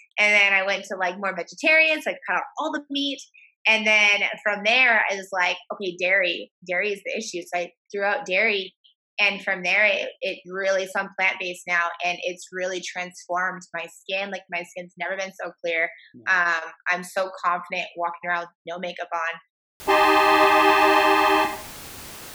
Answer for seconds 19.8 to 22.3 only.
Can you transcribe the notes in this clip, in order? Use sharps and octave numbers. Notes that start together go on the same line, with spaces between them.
D#4 G4 D#5 G#5 A5 C6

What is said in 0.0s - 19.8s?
And then I went to like more vegetarian. So I cut out all the meat. And then from there, I was like, okay, dairy, dairy is the issue. So I threw out dairy. And from there, it, it really, so I'm plant based now and it's really transformed my skin. Like my skin's never been so clear. Um, I'm so confident walking around with no makeup on